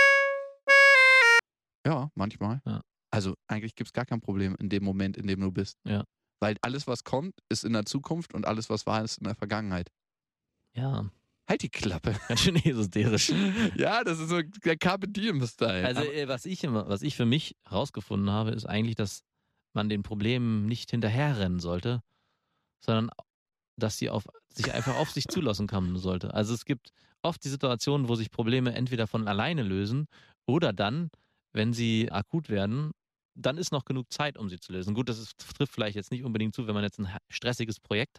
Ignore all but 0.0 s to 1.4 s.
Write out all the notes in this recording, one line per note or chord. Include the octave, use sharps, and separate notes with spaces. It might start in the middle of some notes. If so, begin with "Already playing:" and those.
Already playing: C#5
C#5
C5
A#4